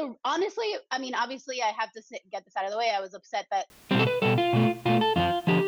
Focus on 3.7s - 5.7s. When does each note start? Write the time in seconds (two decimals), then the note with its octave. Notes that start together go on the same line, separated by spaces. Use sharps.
3.91 B2 G3 C4
3.99 A4
4.07 B4
4.22 B2 G3 A4
4.38 F4
4.53 B2 A3
4.85 B2 A3 F4
5.01 A4
5.16 F2 D3 F3 F4
5.47 D3 F3 G4